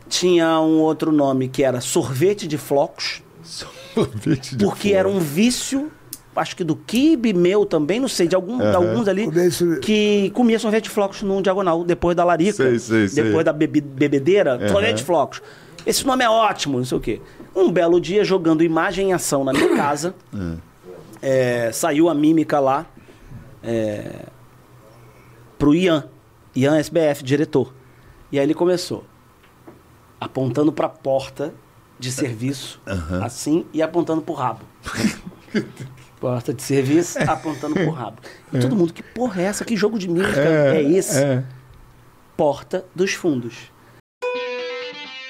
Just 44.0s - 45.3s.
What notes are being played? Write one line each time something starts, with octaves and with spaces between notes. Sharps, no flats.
B4
C4
B3
E4
C4
D4
D4
C4